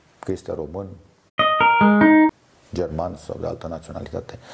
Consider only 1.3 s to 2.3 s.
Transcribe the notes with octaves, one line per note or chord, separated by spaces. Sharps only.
D#5
A#4
G#3
D#4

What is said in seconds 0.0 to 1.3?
că este român,